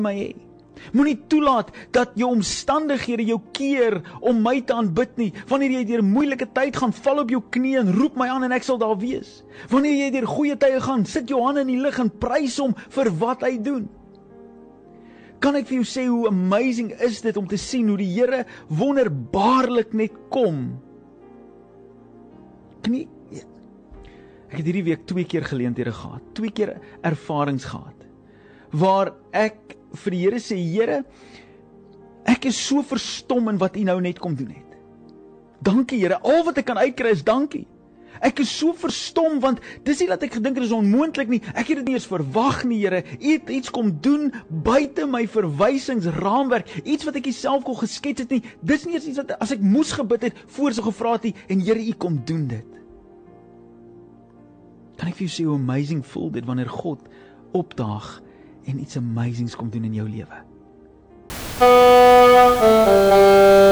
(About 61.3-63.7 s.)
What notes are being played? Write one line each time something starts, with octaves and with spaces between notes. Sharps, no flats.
B3
A3
G3
G3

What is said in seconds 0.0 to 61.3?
my hê. Moenie toelaat dat jou omstandighede jou keer om my te aanbid nie. Wanneer jy deur moeilike tyd gaan, val op jou knieë en roep my aan en ek sal daar wees. Wanneer jy deur goeie tye gaan, sit jou hande in die lug en prys hom vir wat hy doen. Kan ek vir jou sê hoe amazing is dit om te sien hoe die Here wonderbaarlik net kom? Knie Ek het hierdie week twee keer geleenthede gehad, twee keer ervarings gehad waar ek vir die Here sê, Here, ek is so verstom in wat U nou net kom doen het. Dankie Here, al wat ek kan uitkry is dankie. Ek is so verstom want dis nie dat ek gedink het dit is onmoontlik nie. Ek het dit nie eens verwag nie, Here. U het iets kom doen buite my verwysingsraamwerk, iets wat ek self kon geskets het nie. Dis nie eens iets wat as ek moes gebid het voor so gevra het nie en Here, U kom doen dit. Kan ek vir jou sê hoe amazing voel dit wanneer God opdaag en iets amazings kom doen in jou lewe?